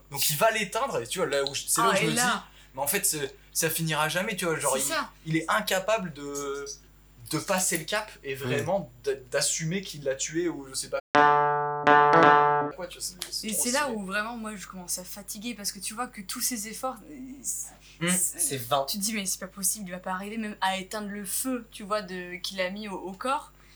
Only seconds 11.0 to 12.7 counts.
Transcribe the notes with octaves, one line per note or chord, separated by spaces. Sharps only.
D3
D3
E3
D3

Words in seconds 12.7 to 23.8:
quoi tu vois, c'est- Et c'est là où vraiment moi je commence à fatiguer parce que tu vois que tous ces efforts, euh, c'est- Mm. C'est 20. tu te dis mais c'est pas possible, il va pas arriver même à éteindre le feu, tu vois, de qu'il a mis au, au corps.